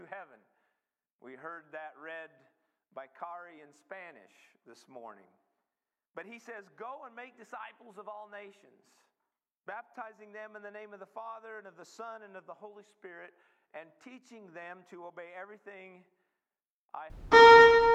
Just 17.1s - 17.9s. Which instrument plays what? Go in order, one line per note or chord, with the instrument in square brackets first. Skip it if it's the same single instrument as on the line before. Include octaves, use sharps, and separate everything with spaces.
[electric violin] A#4